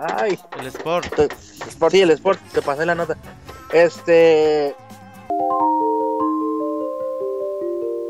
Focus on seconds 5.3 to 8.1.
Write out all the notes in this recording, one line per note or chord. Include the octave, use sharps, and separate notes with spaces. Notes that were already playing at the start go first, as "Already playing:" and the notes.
Already playing: D#4 G4 F5
C5 G5
C6
D#4 A#5
A4
C5
D#4 C6
A4
D5
C5
C5
G4
D5
F4
A#4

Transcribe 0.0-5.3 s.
Ay. El Sport. Sport, sí, el Sport, te pasé la nota. Este.